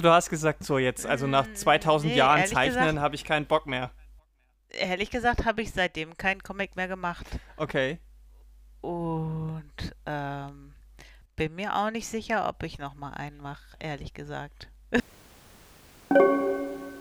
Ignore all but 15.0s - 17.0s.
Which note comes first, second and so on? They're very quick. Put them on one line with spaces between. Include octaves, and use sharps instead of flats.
C#4 C#5 G4